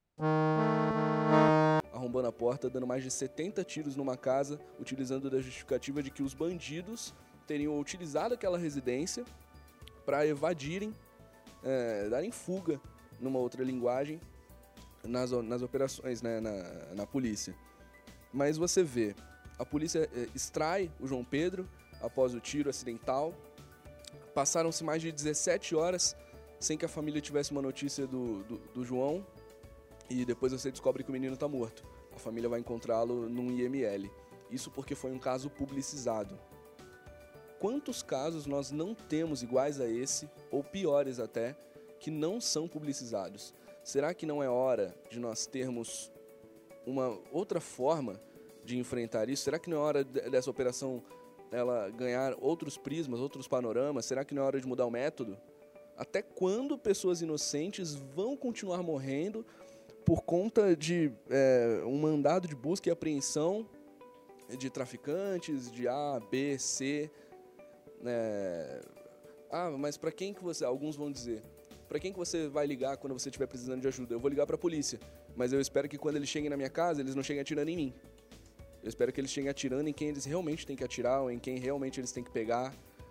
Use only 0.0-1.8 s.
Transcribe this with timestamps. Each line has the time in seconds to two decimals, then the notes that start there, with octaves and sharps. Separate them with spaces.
0.20 D#3
0.57 A3
0.94 D#3
1.31 D#4